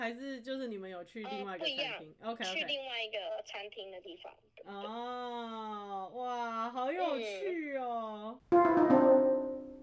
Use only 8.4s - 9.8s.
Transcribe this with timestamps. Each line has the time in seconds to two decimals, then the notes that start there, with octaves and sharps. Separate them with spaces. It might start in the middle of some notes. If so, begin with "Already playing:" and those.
8.52 F4
8.65 E4
8.77 D#4
8.90 C4 D4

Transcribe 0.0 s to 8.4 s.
还是就是你们有去另外一个餐厅？呃、OK. 去另外一个餐厅的地方。哦，哇，好有趣哦。